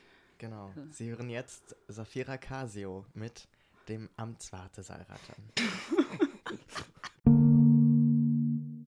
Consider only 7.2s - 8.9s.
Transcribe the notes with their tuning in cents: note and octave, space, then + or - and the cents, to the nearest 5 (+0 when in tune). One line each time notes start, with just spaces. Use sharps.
D3 +0 A#3 +0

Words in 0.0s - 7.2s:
Genau. Sie hören jetzt Saphira Casio mit dem Amtswartesaalrattern.